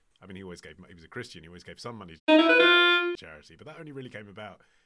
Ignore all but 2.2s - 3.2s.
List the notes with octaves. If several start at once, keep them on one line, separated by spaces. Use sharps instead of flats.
D#4
E4
B4
F4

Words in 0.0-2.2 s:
I mean, he always gave, he was a Christian, he always gave some money to